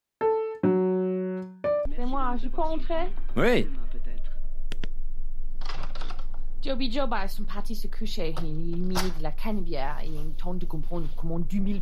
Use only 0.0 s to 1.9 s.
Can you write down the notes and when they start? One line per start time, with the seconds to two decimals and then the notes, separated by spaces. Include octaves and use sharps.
0.21 A4
0.63 F#3
1.64 D5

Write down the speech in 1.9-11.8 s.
C'est moi, je peux entrer. Oui. Joby Joe, bah, sont partis se coucher. Ils militent de la cannebière et ils tentent de comprendre comment 2000